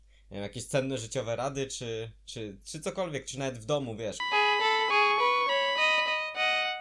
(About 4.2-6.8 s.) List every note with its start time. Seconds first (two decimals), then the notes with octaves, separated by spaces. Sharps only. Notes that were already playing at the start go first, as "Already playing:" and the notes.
Already playing: B5
4.32 G#4
4.61 A4
4.90 G#4 C#6
5.20 B4
5.48 C#5 B5
5.78 D#5
6.08 D#5
6.36 D#5 F#5